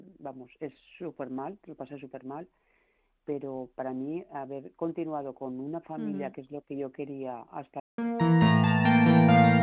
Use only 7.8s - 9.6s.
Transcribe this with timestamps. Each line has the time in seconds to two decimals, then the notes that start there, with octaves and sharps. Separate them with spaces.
7.98 A#3
8.20 E3 A#5
8.41 A2 A#5
8.64 A2 A5
8.85 A#3 G5
9.06 E3 G5
9.28 A2 F5
9.44 A#5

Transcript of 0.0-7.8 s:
vamos es súper mal lo pasé súper mal pero para mí haber continuado con una familia que es lo que yo quería hasta